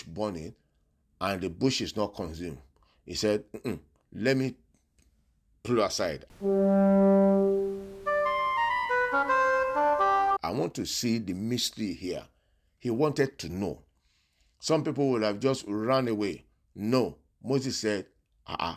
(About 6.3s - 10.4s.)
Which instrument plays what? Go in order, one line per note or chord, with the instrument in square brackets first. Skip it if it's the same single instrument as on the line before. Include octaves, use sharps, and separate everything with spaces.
[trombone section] G3
[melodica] D5
C6
A#5
B5
B4
C#4
C5
D4
G4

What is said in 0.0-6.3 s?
burning and the bush is not consumed, he said, "Let me aside.